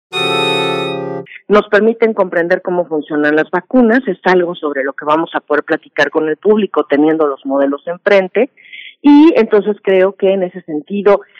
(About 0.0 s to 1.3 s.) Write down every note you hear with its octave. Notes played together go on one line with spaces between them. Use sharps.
C#3 F3 F#4 G4 A4 D#6